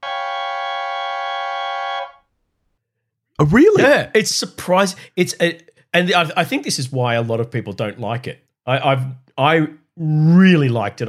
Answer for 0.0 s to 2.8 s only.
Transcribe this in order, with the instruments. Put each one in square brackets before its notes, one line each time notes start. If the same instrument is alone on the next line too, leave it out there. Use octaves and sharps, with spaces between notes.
[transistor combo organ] C#5 F5 G5 G#5 B5 C#6